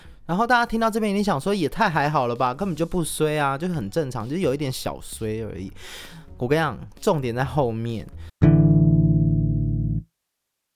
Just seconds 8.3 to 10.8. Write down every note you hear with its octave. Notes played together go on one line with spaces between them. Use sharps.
A1 D3 E3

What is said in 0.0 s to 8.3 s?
然后大家听到这边，你想说也太还好了吧，根本就不衰啊，就是很正常，就是有一点小衰而已。我跟你讲，重点在后面，